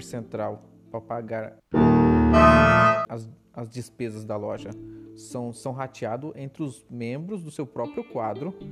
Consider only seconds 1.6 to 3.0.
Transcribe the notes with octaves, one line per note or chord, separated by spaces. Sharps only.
D#1 D#2 A#4
A#2 F3 A3 D#5 E5